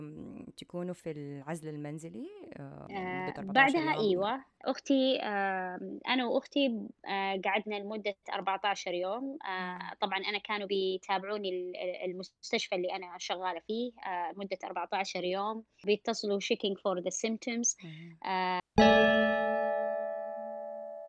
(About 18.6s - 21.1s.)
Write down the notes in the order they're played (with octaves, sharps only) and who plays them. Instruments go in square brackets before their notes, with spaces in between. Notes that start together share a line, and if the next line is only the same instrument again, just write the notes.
[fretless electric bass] A3 [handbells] D5 E5 G#5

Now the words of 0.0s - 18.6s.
تكونوا في العزل المنزلي آه بعدها يوم. أيوه أختي أنا وأختي آه قعدنا لمدة 14 يوم. آه طبعا أنا كانوا بيتابعوني المستشفى اللي أنا شغالة فيه مدة 14 يوم. بيتصلوا checking for the symptoms